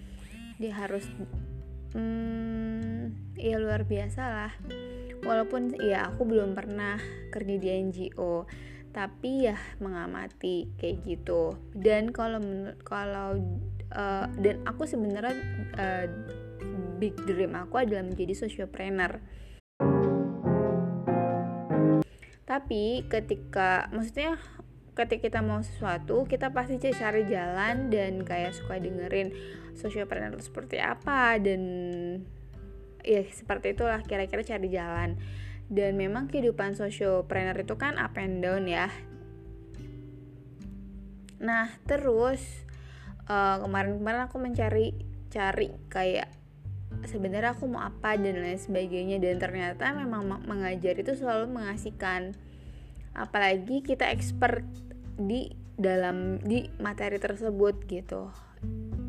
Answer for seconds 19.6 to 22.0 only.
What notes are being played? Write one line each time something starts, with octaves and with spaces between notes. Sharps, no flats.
F2 C#3 G3 A#3 C#4
F2 C3 F3 G#3
A#2 F3 C4 F4
D#3 G#3 C4 D#4